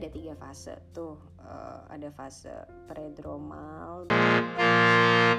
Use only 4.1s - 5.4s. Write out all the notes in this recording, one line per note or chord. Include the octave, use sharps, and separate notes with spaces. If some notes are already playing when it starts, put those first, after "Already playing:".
Already playing: A#2 F3 G#3
A#2 F3 A#3 F4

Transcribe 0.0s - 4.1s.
ada tiga fase tuh. Uh, ada fase predromal,